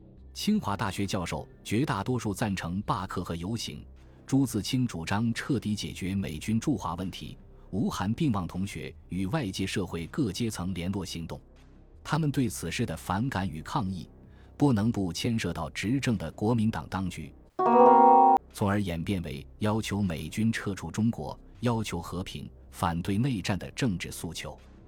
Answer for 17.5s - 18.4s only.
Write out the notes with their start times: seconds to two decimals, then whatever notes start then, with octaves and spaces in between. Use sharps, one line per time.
17.59 F#4
17.66 A#3
17.72 B3
17.79 C4
17.86 A#3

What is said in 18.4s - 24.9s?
从而演变为要求美军撤出中国、要求和平、反对内战的政治诉求。